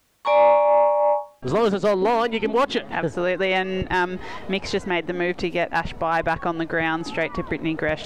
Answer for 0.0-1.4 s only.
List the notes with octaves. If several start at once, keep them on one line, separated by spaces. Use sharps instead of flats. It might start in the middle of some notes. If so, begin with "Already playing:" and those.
D5 G#5 A#5 C#6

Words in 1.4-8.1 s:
As long as it's online, you can watch it. Absolutely. And um, Mick's just made the move to get Ashby back on the ground straight to Brittany Gretsch.